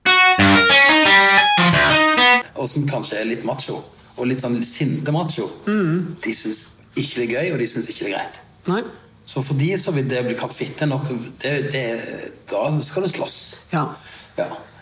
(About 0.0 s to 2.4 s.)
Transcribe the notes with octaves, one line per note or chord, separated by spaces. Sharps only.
F#4
G2
A#4
C#4
D#4
G3
G#5
F3
D2
D#4
B3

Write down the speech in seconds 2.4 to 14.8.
og som kanskje er litt macho, og litt sånn sinte macho, de syns ikke det er gøy, og de syns ikke det er greit. Nei. Så for de så vil det bli kalt fitte nok det, det, Da skal det slåss. Ja. Ja.